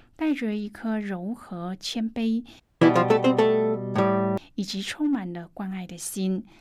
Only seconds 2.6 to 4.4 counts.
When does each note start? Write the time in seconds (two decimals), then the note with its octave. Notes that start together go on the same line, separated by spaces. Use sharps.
2.81 B2 E3 G3 E4
2.95 F3 F4
3.10 A3 A4
3.24 C4 C5
3.38 A3 A4
3.95 A2 G3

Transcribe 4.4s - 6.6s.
以及充满了关爱的心，